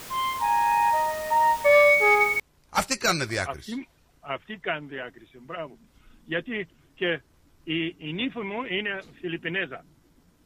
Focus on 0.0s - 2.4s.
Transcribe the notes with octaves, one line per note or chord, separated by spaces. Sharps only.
C6
G#5 A#5
D#5
A#5
D5 C#7
G#4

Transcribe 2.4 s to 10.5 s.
Αυτοί κάνουν διάκριση. Αυτοί, Αυτή κάνει διάκριση. Μπράβο. Γιατί και η, η νύφη μου είναι Φιλιππινέζα.